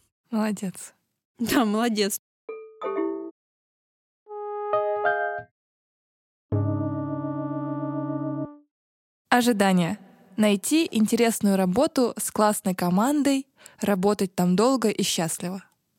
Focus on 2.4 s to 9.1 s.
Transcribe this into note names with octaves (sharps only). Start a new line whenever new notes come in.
A4
G4 A4 C5 E5 A5 D#6
E4 G4 E5
G#4
D#5
D#5 F5 G6
G#2 C#3 D4 D#4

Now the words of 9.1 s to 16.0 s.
Ожидание. Найти интересную работу с классной командой, работать там долго и счастливо.